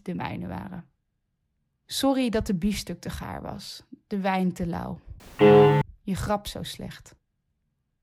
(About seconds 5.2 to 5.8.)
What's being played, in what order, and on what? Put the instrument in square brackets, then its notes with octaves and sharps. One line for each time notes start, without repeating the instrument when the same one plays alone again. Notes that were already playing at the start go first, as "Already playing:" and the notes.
[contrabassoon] G#2 [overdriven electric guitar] D3